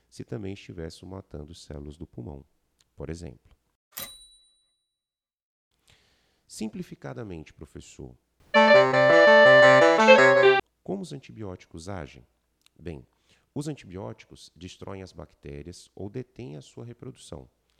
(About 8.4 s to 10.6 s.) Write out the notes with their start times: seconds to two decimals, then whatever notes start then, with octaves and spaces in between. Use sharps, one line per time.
8.54 A3 D5
8.68 C3 D5
8.91 C3 D5
9.09 E3
9.26 A3
9.44 C3
9.61 C3
9.80 E3
9.98 A3
10.08 C5
10.16 C3 C#5
10.34 C3
10.43 G4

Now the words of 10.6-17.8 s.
como os antibióticos agem? Bem, os antibióticos destroem as bactérias ou detêm a sua reprodução,